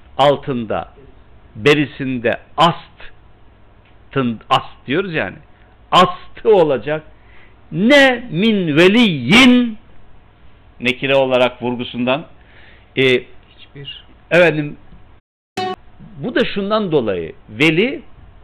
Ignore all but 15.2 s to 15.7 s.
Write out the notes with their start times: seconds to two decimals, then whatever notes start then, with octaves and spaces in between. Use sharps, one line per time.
15.57 F#4